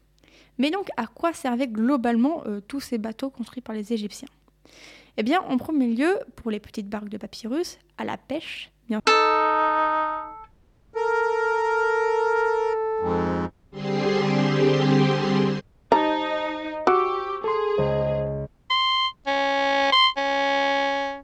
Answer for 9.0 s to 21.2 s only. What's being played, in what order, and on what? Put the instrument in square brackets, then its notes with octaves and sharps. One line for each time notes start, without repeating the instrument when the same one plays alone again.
[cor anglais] D#4 [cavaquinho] A4
[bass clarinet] A4 [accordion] A#4
[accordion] F2 G#2
[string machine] D3 G3 C4 G4 G#4 C6
[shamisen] G3 A#5 [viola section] D#4 [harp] C5 [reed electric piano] A5
[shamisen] F#4 [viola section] G4 [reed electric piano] C#6 D6 E6
[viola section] G#4 [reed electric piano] A4 C6
[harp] C#2 D#5 [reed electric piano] C5
[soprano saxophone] C6
C#4
C6
C#4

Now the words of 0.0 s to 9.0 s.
Mais donc, à quoi servaient globalement tous ces bateaux construits par les Égyptiens? Eh bien, en premier lieu, pour les petites barques de papyrus, à la pêche, bien